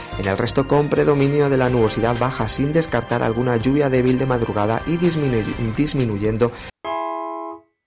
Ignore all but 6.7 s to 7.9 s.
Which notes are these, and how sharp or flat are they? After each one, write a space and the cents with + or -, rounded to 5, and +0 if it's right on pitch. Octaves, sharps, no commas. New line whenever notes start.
E4 +15 G#4 +0 C6 +30